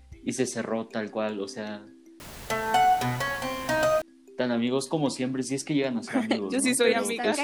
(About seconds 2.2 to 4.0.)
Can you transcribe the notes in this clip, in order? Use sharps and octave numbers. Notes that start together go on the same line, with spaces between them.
A3
F#5
B2
C#4
C4
D#4
D#5